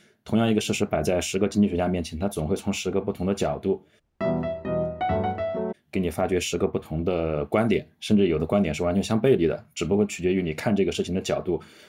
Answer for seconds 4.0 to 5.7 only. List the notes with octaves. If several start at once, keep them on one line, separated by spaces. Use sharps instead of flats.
E2 B2 G3 E5
E5
E2 B2 G3 D#5
F#5
G2 F#3 A3 E5
F#5
E5
F#3 A3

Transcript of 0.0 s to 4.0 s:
同样一个事实摆在十个经济学家面前，他总会从十个不同的角度